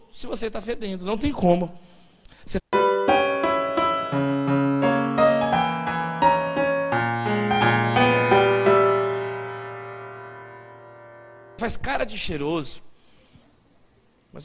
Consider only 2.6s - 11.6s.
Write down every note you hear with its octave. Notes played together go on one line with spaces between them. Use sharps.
G3 B4
C#4 G5
E4
E4
C#3
C#3
A#3 C#5
A#3 D#5
G#5
E3 G5
E3 G#5
C#4 A#5
C#4
A#2
G#3
G5
A#2 G#5
B3 G5
G3 G5
G3 E5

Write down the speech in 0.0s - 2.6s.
se você está fedendo. Não tem como. Você